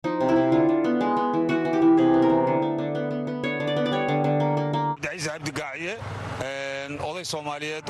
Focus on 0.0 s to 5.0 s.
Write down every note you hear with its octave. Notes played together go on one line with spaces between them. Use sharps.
F3 D#4
C3
E4
C3
D3 F4
D3
B3
G#3
B3
E3
E3 F#4
E3
G4
E3
C3 G#4
B3
A#4
E3
D3
A3
D3
B3
B3
B3
D3 C#5
D3
D5
B3
D5
G3 C#5
D3
D3
A#3
A#3
A#3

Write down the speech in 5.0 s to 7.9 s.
cabdicaiis cabdi oday soomaaliyeed